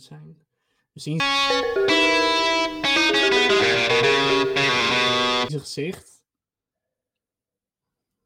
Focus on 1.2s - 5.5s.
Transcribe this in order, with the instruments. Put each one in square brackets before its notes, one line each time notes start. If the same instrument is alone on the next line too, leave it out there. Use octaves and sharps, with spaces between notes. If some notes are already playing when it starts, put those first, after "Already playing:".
Already playing: [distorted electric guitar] C#4
[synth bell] B4
A#4
G4
[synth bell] D#4 [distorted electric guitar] E4
[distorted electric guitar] C#4
[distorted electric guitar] D#4 [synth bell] E4
[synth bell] G#4
[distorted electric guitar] C#4
[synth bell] G4
[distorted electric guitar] B3 [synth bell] G#4
[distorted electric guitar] G#3 [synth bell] G4
[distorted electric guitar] G#2
[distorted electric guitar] A#2 [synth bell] A#4
[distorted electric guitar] A#2
[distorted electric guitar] B2 [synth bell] A#4
[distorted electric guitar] C#3 [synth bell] G#4
[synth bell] G4
[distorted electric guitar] C#3
B2
A#2
B2